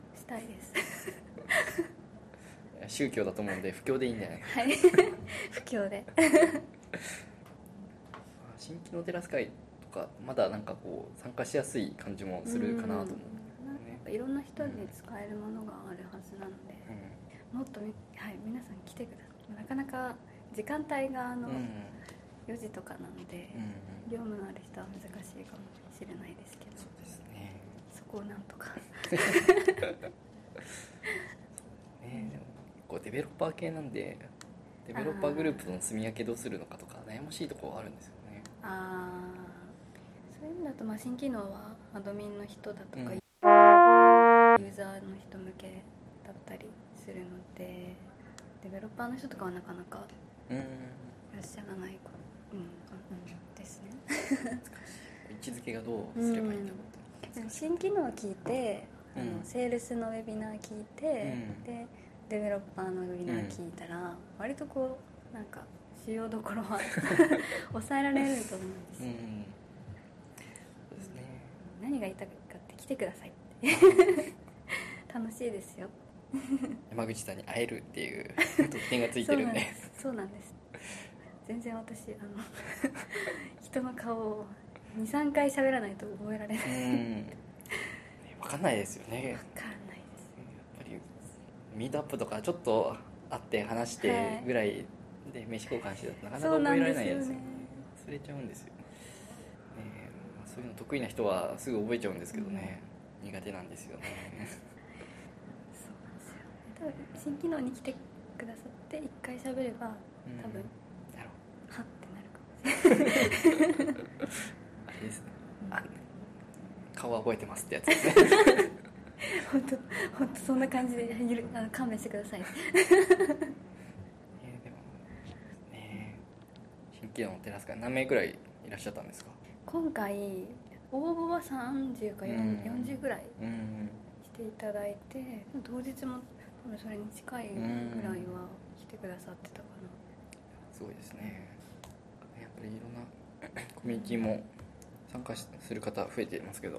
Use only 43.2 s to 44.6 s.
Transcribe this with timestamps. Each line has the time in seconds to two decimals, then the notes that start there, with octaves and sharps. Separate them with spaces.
43.45 G#3 F4
43.87 A#3